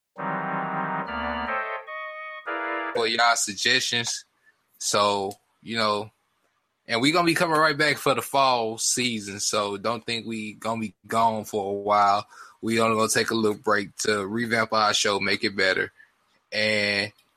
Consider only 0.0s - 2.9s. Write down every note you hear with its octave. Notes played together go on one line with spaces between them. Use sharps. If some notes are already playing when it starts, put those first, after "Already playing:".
D#3 E3 F#3 G3 C4 D#4
D2 A#3 B3 D5 B5 F6
A4 C5 C#5 D#5 E5 G5
D#5 C#6
E4 G#4 A#4 B4 D5 F5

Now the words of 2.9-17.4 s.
for y'all suggestions. So you know, and we're gonna be coming right back for the fall season. So don't think we gonna be gone for a while. We only gonna take a little break to revamp our show, make it better, and